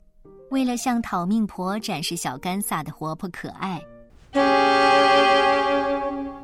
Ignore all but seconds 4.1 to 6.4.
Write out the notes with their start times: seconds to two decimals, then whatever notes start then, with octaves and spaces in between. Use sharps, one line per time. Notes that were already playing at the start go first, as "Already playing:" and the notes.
4.35 C#4 G4 G#4